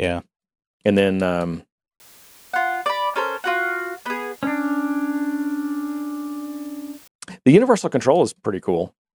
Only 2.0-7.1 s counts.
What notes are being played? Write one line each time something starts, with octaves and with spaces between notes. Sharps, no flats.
F4 F#5
D5 B5
C#4 A4 A#4 C5
F4 F#4 F#5
B3 G#4
C#4 D4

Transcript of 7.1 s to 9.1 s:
the universal control is pretty cool,